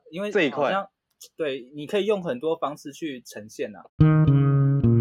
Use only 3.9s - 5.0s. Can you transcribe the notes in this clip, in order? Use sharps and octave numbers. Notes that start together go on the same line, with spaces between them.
D#3
C#3
A#2